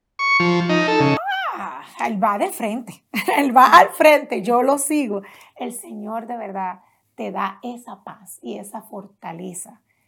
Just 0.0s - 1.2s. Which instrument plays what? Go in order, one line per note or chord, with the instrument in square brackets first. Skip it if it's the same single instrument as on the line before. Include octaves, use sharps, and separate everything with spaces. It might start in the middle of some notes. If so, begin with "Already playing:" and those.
[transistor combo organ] C#6
F3
D#4
A4
C#3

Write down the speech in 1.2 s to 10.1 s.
Ah, él va de frente, Él va al frente, yo lo sigo. El Señor de verdad te da esa paz y esa fortaleza